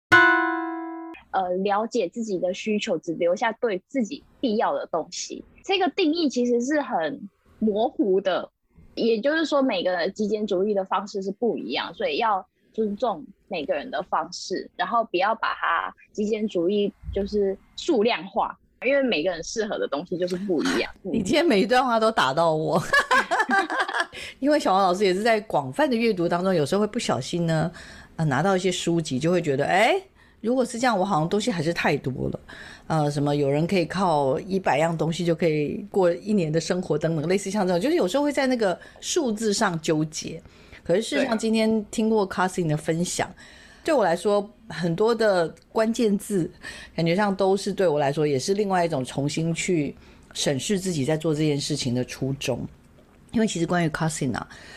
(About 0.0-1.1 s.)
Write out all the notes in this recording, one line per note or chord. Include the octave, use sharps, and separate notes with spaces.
E4 F4 F#5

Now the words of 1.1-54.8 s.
呃，了解自己的需求，只留下对自己必要的东西。这个定义其实是很模糊的，也就是说，每个极简主义的方式是不一样，所以要。尊重每个人的方式，然后不要把它极简主义就是数量化，因为每个人适合的东西就是不一样。你今天每一段话都打到我，因为小王老师也是在广泛的阅读当中，有时候会不小心呢，呃，拿到一些书籍，就会觉得，哎，如果是这样，我好像东西还是太多了。呃，什么有人可以靠一百样东西就可以过一年的生活等等，类似像这种，就是有时候会在那个数字上纠结。可是，事实上，今天听过 c a s i n 的分享，对我来说，很多的关键字，感觉上都是对我来说，也是另外一种重新去审视自己在做这件事情的初衷。因为其实关于 c a s i n 啊，